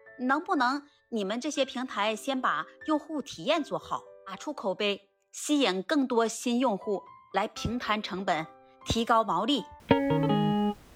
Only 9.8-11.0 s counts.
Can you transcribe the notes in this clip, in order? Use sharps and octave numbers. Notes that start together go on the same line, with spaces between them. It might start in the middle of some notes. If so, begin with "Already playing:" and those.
C#4 A#4
D#3 A#4
A4
G#3 G#4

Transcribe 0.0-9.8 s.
能不能你们这些平台先把用户体验做好，打出口碑，吸引更多新用户来平摊成本，提高毛利，